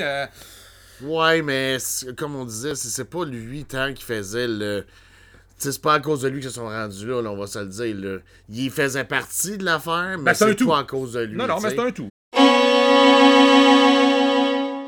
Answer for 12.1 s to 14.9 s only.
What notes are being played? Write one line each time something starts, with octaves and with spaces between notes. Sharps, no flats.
B3 C#4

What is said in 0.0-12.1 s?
euh, Ouais, mais comme on disait, c'est pas lui tant qui faisait le. Tu sais, c'est pas à cause de lui qu'ils se sont rendus là, là, on va se le dire. Là. Il faisait partie de l'affaire, mais Ben, c'est pas à cause de lui. Non, non, mais c'est un tout.